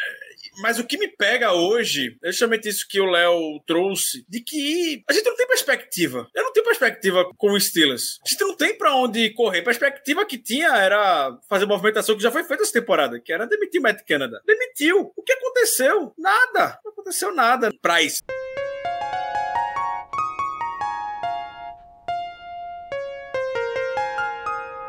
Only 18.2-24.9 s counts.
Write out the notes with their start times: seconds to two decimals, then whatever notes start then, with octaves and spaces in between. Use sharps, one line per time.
18.29 C5
18.57 C#5
18.85 F5
19.01 G#5
19.13 F#5
19.35 G#5
19.55 A#5
19.76 C#6
20.13 C#6
20.18 D#6
20.39 C#6
20.61 A#5
20.81 G#5
21.23 F5
22.08 F5
22.92 C#5
23.34 C5
23.55 A#4
23.76 C5
23.97 G#5
24.18 F6
24.46 D#6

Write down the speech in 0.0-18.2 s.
Mas o que me pega hoje é justamente isso que o Léo trouxe, de que a gente não tem perspectiva. Eu não tenho perspectiva com os Steelers. A gente não tem pra onde correr. A perspectiva que tinha era fazer a movimentação que já foi feita essa temporada, que era demitir o Matt Canada. Demitiu. O que aconteceu? Nada. Não aconteceu nada pra isso.